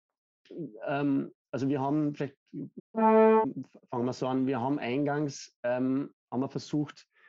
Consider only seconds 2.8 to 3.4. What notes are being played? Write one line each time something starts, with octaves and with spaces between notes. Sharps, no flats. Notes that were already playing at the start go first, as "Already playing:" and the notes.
A3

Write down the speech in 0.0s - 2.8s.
ähm, also wir haben, vielleicht